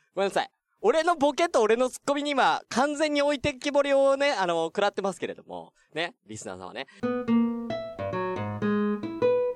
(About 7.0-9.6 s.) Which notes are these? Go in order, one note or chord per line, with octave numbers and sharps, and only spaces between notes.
B3
A#3
E5
G2
F#3
G#2
G#3
E4
B4